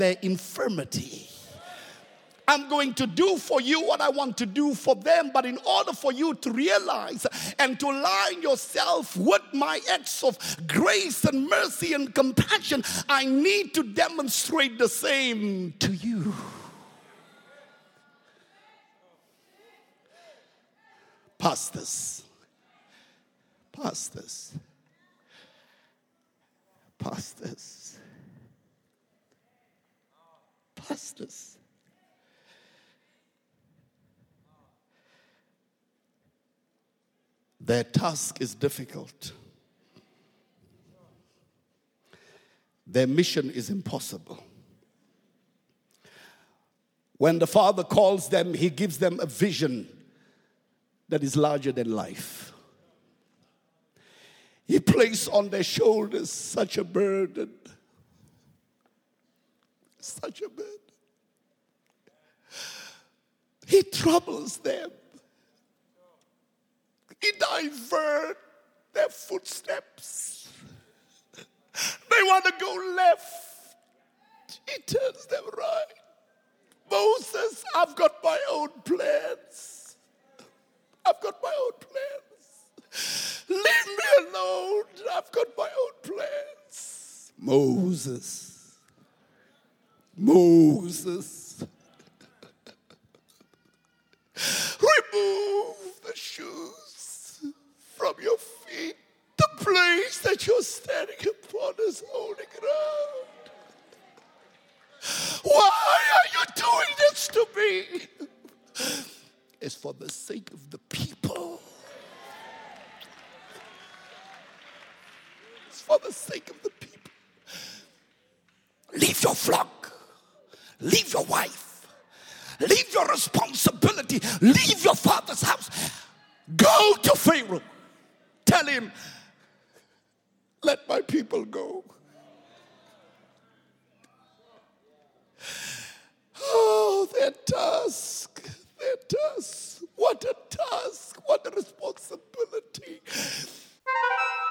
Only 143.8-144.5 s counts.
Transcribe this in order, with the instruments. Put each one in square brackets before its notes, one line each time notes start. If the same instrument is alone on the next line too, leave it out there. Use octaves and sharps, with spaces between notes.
[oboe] C5
A#5
B4
G5
E6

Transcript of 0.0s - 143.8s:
their infirmity. I'm going to do for you what I want to do for them. But in order for you to realize and to align yourself with my acts of grace and mercy and compassion, I need to demonstrate the same to you. Pastors, pastors, pastors, pastors. Their task is difficult. Their mission is impossible. When the Father calls them, He gives them a vision that is larger than life. He placed on their shoulders such a burden. Such a burden. He troubles them. He divert their footsteps. They want to go left. He turns them right. Moses, I've got my own plans. I've got my own plans. Leave me alone. I've got my own plans. Moses. Moses. Remove the shoes from your feet. The place that you're standing upon is holy ground. Why are you doing this to me? It's for the sake of the people. It's for the sake of the people. Leave your flock. Leave your wife. Leave your responsibility. Leave your father's house. Go to Pharaoh. Tell him, let my people go. Oh, their task, their task. What a task, what a responsibility.